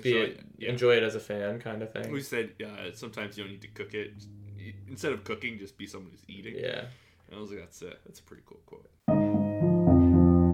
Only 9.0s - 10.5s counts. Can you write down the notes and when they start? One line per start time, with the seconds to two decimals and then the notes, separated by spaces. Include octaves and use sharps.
9.08 G#2 D#5
9.34 G#2
9.60 F3
9.87 F2
10.13 F3